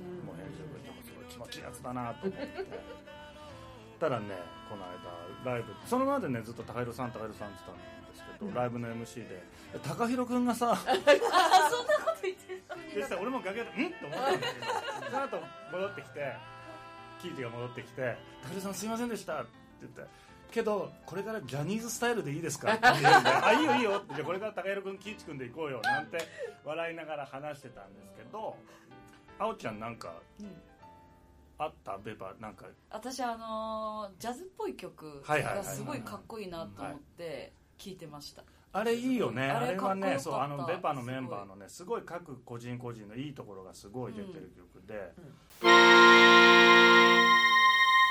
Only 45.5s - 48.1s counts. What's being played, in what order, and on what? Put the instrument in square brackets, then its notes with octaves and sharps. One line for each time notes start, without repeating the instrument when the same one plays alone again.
[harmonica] F3 A#3 [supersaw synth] C6 A#6